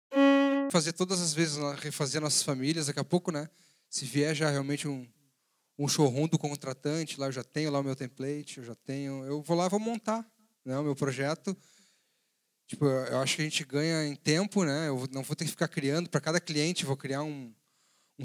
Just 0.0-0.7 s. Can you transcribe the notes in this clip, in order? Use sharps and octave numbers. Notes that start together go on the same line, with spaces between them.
C#4